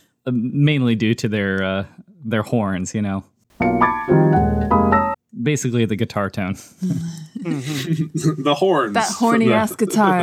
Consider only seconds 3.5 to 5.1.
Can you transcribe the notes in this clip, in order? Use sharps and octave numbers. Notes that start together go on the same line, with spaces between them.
B1 A#3 F4 C#7
A5 B5 D6 G#6 A6
D#3 F3 G3 C4 F4 F#4
D#1 G#3 F#5
F1 G#3 A#3 G4 B5 D#6
C#5 A5 A#5 E6 A#6